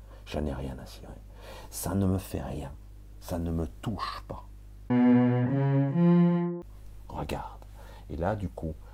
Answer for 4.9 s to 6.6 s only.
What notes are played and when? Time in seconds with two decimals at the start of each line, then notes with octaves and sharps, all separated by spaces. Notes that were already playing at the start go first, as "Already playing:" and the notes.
Already playing: B2
5.49 C#3
5.93 F3